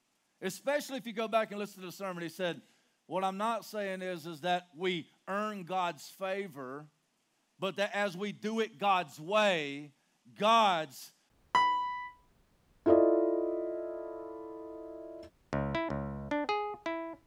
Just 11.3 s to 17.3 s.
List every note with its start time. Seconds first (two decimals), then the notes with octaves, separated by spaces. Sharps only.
11.55 B5
12.86 E4 F4 A4 D5 D#5
15.53 C#2
15.75 E4
15.90 C#2
16.31 D4
16.49 G#4
16.86 E4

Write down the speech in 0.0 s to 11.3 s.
Especially if you go back and listen to the sermon, he said, What I'm not saying is, is that we earn God's favor, but that as we do it God's way, God's